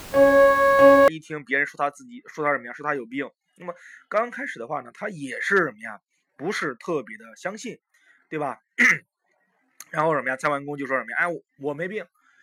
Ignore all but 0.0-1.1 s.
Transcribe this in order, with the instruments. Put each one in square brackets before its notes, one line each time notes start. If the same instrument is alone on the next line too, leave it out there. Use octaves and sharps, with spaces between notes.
[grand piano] C#4 [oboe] C#5
[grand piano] C#4